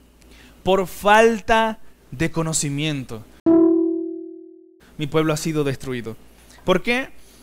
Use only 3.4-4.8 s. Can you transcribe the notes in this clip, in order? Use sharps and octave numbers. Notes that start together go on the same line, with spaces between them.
E4 F#4